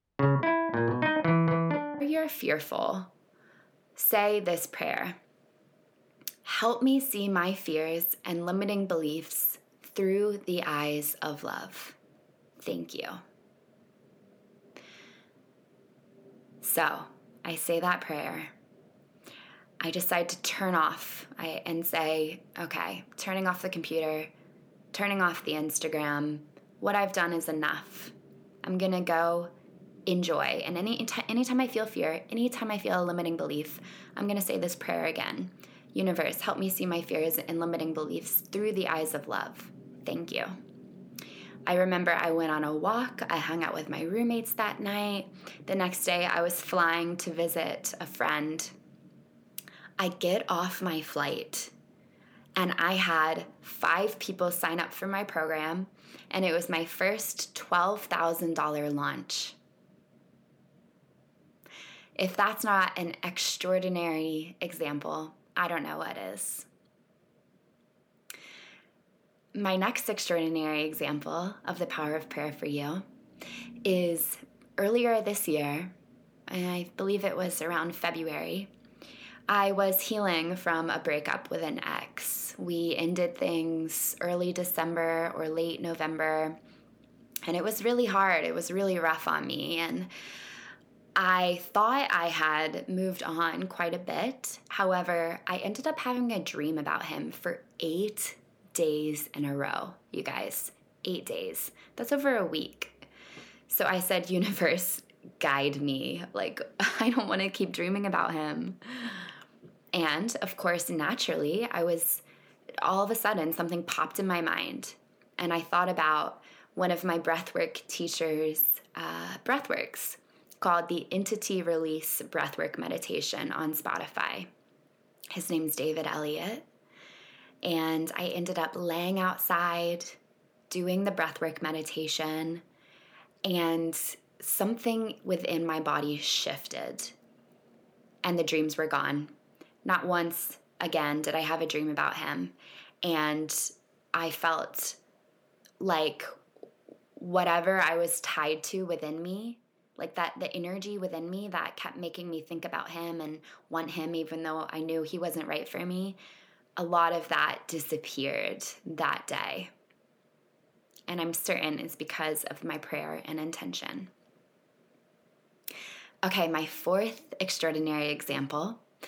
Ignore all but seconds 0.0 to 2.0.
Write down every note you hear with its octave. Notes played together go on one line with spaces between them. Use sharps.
C#3
E4
A#2
B2
D#4
E3
E3
D4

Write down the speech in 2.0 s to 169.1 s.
you're fearful, say this prayer Help me see my fears and limiting beliefs through the eyes of love. Thank you. So, I say that prayer. I decide to turn off I, and say, okay, turning off the computer, turning off the Instagram. What I've done is enough. I'm going to go enjoy. And any anytime I feel fear, anytime I feel a limiting belief, I'm going to say this prayer again. Universe, help me see my fears and limiting beliefs through the eyes of love. Thank you. I remember I went on a walk. I hung out with my roommates that night. The next day, I was flying to visit a friend. I get off my flight and I had five people sign up for my program, and it was my first $12,000 launch. If that's not an extraordinary example, I don't know what is my next extraordinary example of the power of prayer for you is earlier this year, I believe it was around February, I was healing from a breakup with an ex. We ended things early December or late November, and it was really hard. It was really rough on me. And I thought I had moved on quite a bit. However, I ended up having a dream about him for eight days in a row, you guys. Eight days. That's over a week. So I said, Universe, guide me. Like, I don't want to keep dreaming about him. And of course, naturally, I was all of a sudden something popped in my mind. And I thought about one of my breathwork teachers' uh, breathworks called the Entity Release Breathwork Meditation on Spotify. His name's David Elliott. And I ended up laying outside doing the breathwork meditation, and something within my body shifted, and the dreams were gone. Not once again did I have a dream about him. And I felt like whatever I was tied to within me, like that, the energy within me that kept making me think about him and want him, even though I knew he wasn't right for me, a lot of that disappeared that day. and I'm certain it's because of my prayer and intention. Okay, my fourth extraordinary example